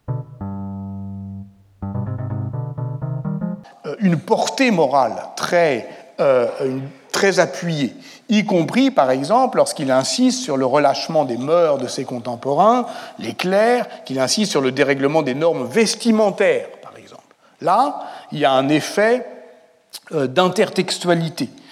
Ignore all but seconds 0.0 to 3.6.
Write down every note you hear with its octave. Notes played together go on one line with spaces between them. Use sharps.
B2 D3
G2
G2
G2 B2
G#2 C3
G#2 C3
G#2 C3
B2 D3
B2 D3
C3 D#3
D#3 G3
F3 G#3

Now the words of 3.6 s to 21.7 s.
une portée morale très, très appuyée y compris par exemple lorsqu'il insiste sur le relâchement des mœurs de ses contemporains, les clercs, qu'il insiste sur le dérèglement des normes vestimentaires Là, il y a un effet euh, d'intertextualité,